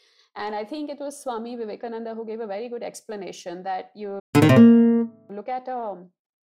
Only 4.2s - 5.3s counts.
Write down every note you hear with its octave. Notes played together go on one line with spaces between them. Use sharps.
D3
D#3
C3
A#3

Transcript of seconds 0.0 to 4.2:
And I think it was Swami Vivekananda who gave a very good explanation that you